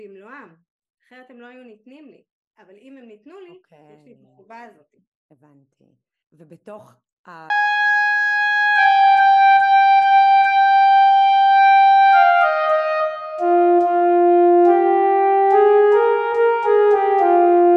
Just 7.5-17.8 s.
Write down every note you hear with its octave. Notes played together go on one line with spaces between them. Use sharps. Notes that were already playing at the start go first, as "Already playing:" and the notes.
Already playing: G#5
G5
G5
G5
G5
G5
F5
D#5
D#5
F4
F4
G4
G#4
A#4
A#4
G#4
G4
F4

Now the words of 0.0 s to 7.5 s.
במלואם. אחרת הם לא היו ניתנים לי. אבל אם הם ניתנו לי, okay. אוקיי. יש לי את החובה הזאת. הבנתי. ובתוך uh,